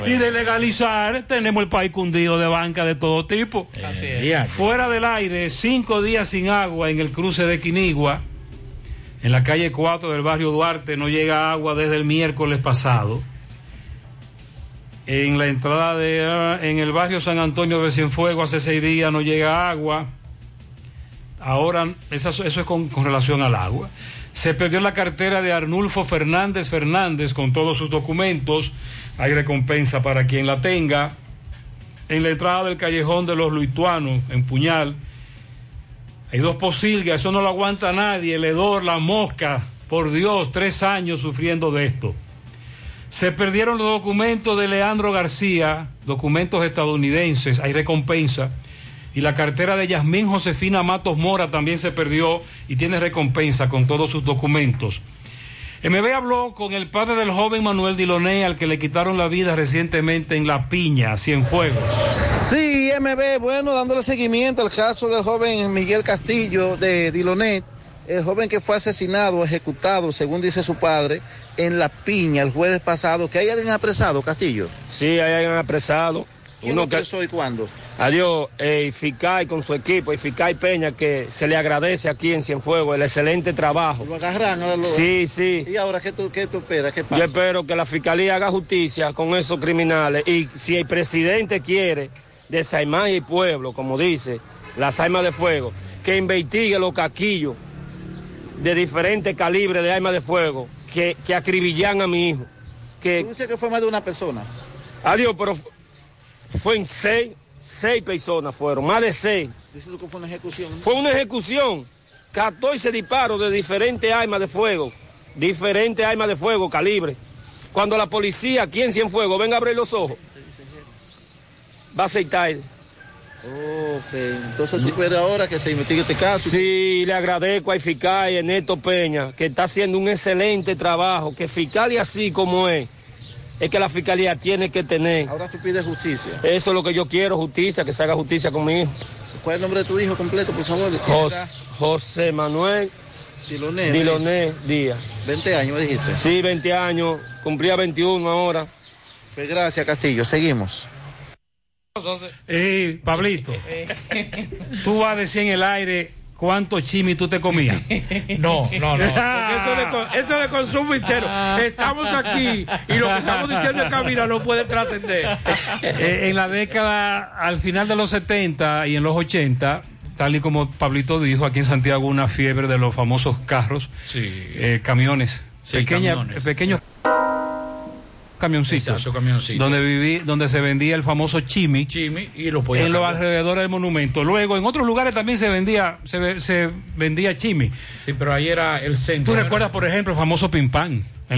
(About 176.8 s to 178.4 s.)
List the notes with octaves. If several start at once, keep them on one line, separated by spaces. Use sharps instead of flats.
C4 D#4 A#4 B4